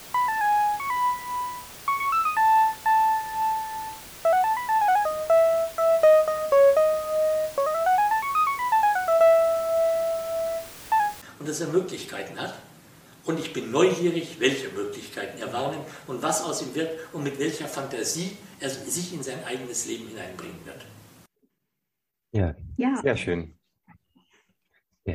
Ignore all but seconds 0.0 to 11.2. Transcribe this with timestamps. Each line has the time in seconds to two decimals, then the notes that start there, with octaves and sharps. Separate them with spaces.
0.14 B5
0.28 A5
0.41 G#5
0.80 C#6
0.90 B5
1.88 C#6
2.00 C#6
2.12 E6
2.25 D#6
2.37 A5
2.86 A5
4.25 E5
4.33 F#5
4.44 A5
4.57 B5
4.69 A5
4.81 G#5
4.88 F#5
4.95 G#5
5.05 D#5
5.30 E5
5.78 E5
6.03 D#5
6.28 D#5
6.52 C#5
6.77 D#5
7.58 C#5
7.66 D#5
7.74 E5
7.86 F#5
7.98 G#5
8.11 A5
8.22 C#6
8.35 D#6
8.47 C#6
8.59 B5
8.72 A5
8.83 G#5
8.95 F#5
9.08 E5
9.21 E5
10.92 A5
11.00 G#5